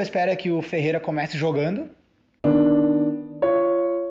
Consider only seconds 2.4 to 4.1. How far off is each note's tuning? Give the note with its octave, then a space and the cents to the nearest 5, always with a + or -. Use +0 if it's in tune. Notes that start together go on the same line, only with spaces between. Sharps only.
D#3 +0 B3 -10 D4 +0
F4 -25 C#5 +0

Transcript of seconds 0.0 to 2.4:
espero é que o Ferreira comece jogando,